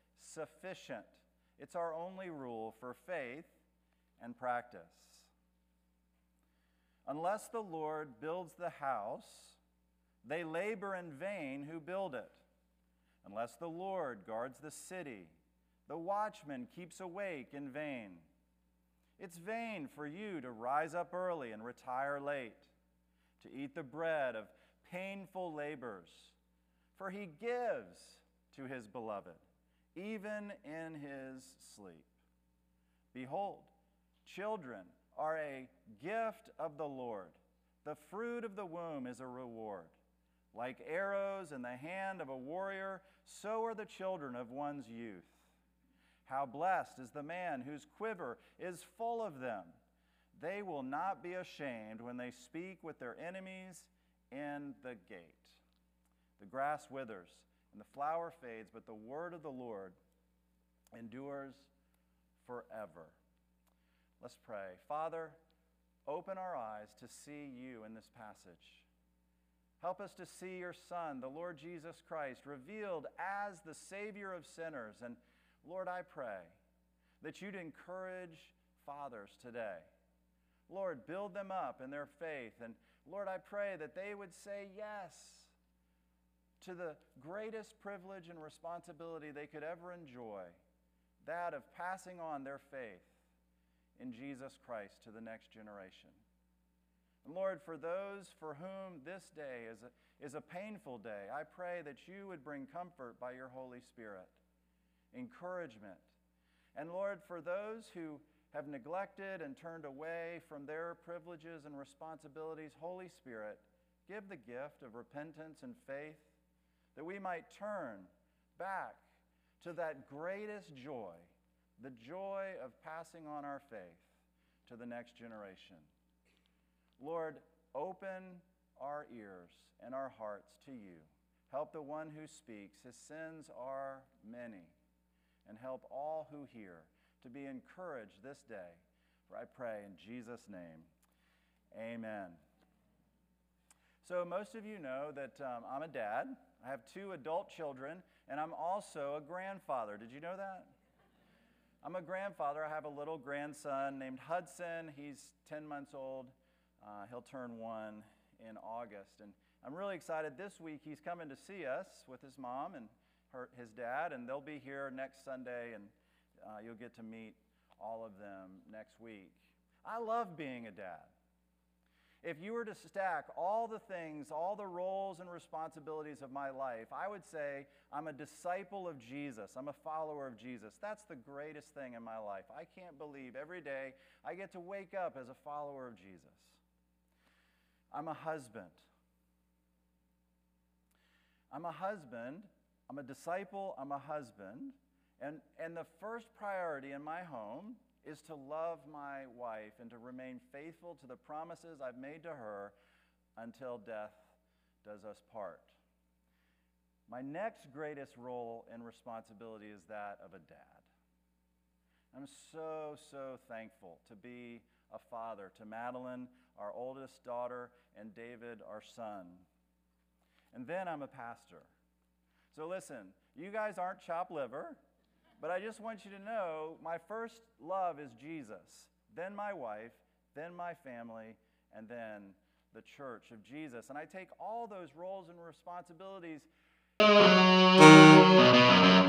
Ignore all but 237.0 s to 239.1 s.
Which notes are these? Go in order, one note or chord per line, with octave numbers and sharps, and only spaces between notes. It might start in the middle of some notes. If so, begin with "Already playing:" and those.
Already playing: G#3
F#3
D#3
B2
B2
F#2
F#2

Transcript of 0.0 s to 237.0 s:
sufficient. It's our only rule for faith and practice. Unless the Lord builds the house, they labor in vain who build it. Unless the Lord guards the city, the watchman keeps awake in vain. It's vain for you to rise up early and retire late, to eat the bread of painful labors, for he gives to his beloved, even in his sleep. Behold, children are a gift of the Lord. The fruit of the womb is a reward. Like arrows in the hand of a warrior, so are the children of one's youth. How blessed is the man whose quiver is full of them. They will not be ashamed when they speak with their enemies in the gate. The grass withers and the flower fades, but the word of the Lord endures forever. Let's pray. Father, open our eyes to see you in this passage. Help us to see your Son, the Lord Jesus Christ, revealed as the Savior of sinners and Lord, I pray that you'd encourage fathers today. Lord, build them up in their faith. And Lord, I pray that they would say yes to the greatest privilege and responsibility they could ever enjoy that of passing on their faith in Jesus Christ to the next generation. And Lord, for those for whom this day is a, is a painful day, I pray that you would bring comfort by your Holy Spirit encouragement. And Lord, for those who have neglected and turned away from their privileges and responsibilities, Holy Spirit, give the gift of repentance and faith that we might turn back to that greatest joy, the joy of passing on our faith to the next generation. Lord, open our ears and our hearts to you. Help the one who speaks. His sins are many. And help all who hear to be encouraged this day. For I pray in Jesus' name, amen. So, most of you know that um, I'm a dad. I have two adult children, and I'm also a grandfather. Did you know that? I'm a grandfather. I have a little grandson named Hudson. He's 10 months old. Uh, he'll turn one in August. And I'm really excited. This week, he's coming to see us with his mom and her, his dad, and they'll be here next Sunday, and uh, you'll get to meet all of them next week. I love being a dad. If you were to stack all the things, all the roles and responsibilities of my life, I would say I'm a disciple of Jesus. I'm a follower of Jesus. That's the greatest thing in my life. I can't believe every day I get to wake up as a follower of Jesus. I'm a husband. I'm a husband. I'm a disciple. I'm a husband. And, and the first priority in my home is to love my wife and to remain faithful to the promises I've made to her until death does us part. My next greatest role and responsibility is that of a dad. I'm so, so thankful to be a father to Madeline, our oldest daughter, and David, our son. And then I'm a pastor. So listen, you guys aren't chopped liver. But I just want you to know my first love is Jesus, then my wife, then my family, and then the church of Jesus. And I take all those roles and responsibilities